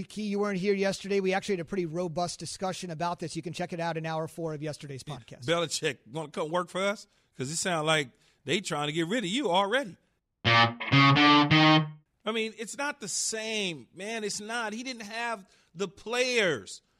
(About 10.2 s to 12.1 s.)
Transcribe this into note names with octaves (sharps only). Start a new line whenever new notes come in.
A#2
C#3
D3
D#3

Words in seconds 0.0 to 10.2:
Key, you weren't here yesterday. We actually had a pretty robust discussion about this. You can check it out in hour four of yesterday's podcast. Belichick going to come work for us? Because it sounds like they trying to get rid of you already.